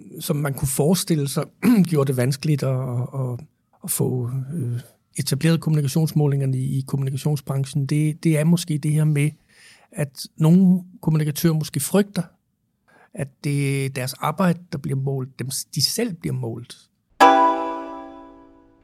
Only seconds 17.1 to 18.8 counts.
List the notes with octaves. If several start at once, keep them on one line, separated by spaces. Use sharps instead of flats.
C#4 E4 G4 B4